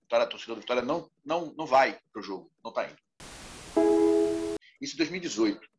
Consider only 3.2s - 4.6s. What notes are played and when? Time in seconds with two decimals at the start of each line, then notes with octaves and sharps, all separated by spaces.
3.77 E4 G#4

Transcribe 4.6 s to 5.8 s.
Isso em 2018.